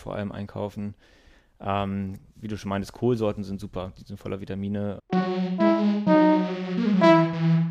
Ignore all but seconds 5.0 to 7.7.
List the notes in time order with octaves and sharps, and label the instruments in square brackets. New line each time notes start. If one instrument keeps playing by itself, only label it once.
[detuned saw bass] F#3 [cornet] F#4
[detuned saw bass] G#3 [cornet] E4
[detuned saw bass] F#3 [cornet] D#4
[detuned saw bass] A#3
G#3
F#3
[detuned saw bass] E3 [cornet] E4
[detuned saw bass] E3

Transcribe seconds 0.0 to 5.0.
vor allem einkaufen. Ähm, wie du schon meintest, Kohlsorten sind super, die sind voller Vitamine